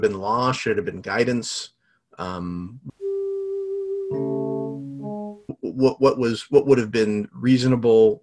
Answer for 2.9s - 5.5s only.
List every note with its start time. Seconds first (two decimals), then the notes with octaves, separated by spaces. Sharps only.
3.00 G4
4.11 C#3 A3 C#4
5.00 G#3